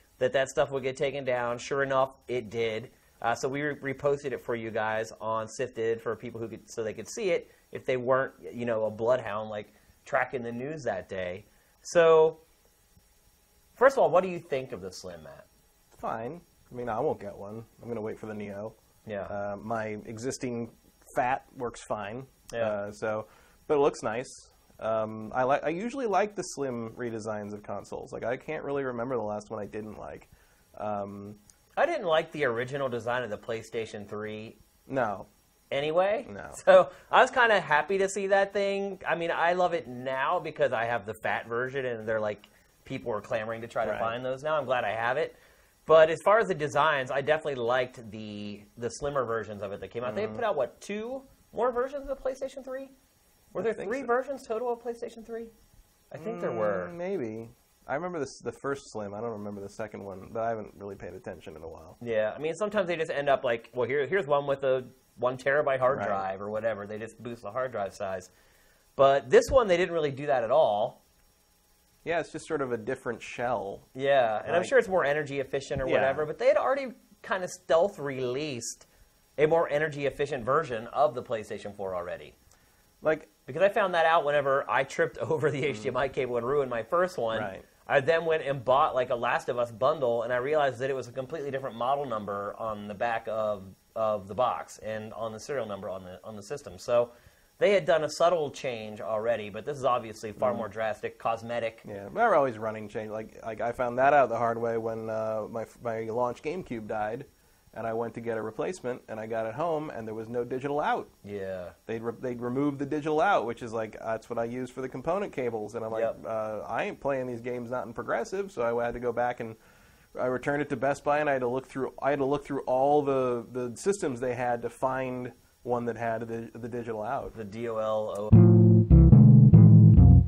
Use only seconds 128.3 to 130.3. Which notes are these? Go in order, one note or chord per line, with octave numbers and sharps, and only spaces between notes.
A2 F3
C2 E3
B2 D3 G#3 A3
A2 D#3 E3 G#3
B1 F2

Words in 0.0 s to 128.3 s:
that that stuff would get taken down. Sure enough, it did. Uh, so we re- reposted it for you guys on Sifted for people who could, so they could see it if they weren't, you know, a bloodhound like tracking the news that day. So, first of all, what do you think of the Slim Matt? Fine. I mean, I won't get one. I'm going to wait for the Neo. Yeah. Uh, my existing Fat works fine. Yeah. Uh, so, but it looks nice. Um, I like. I usually like the slim redesigns of consoles. Like I can't really remember the last one I didn't like. Um, I didn't like the original design of the PlayStation 3 no. anyway. No. So I was kind of happy to see that thing. I mean, I love it now because I have the fat version, and they're like people are clamoring to try to Right. find those now. I'm glad I have it. But as far as the designs, I definitely liked the the slimmer versions of it that came out. They Mm-hmm. put out what two more versions of the PlayStation 3? Were there three so. versions total of PlayStation 3? I think there Mm, were. maybe. I remember this, the first Slim. I don't remember the second one, but I haven't really paid attention in a while. Yeah, I mean, sometimes they just end up like, well, here, here's one with a one terabyte hard Right. drive or whatever. They just boost the hard drive size. But this one, they didn't really do that at all. Yeah, it's just sort of a different shell. Yeah, and I'm sure it's more energy efficient or Yeah. whatever. But they had already kind of stealth released a more energy efficient version of the PlayStation 4 already. Like, Because I found that out whenever I tripped over the HDMI cable and ruined my first one. Mm. Right. I then went and bought like a Last of Us bundle, and I realized that it was a completely different model number on the back of, of the box and on the serial number on the on the system. So they had done a subtle change already, but this is obviously far more drastic, cosmetic. Mm. yeah, they're always running change. Like, like I found that out the hard way when uh, my my launch GameCube died, and I went to get a replacement, and I got it home, and there was no digital out. Yeah. They'd re- they'd remove the digital out, which is like that's what I use for the component cables, and I'm like, Yep. uh, I ain't playing these games not in progressive, so I had to go back and I returned it to Best Buy, and I had to look through I had to look through all the the systems they had to find one that had the the digital out. The DOL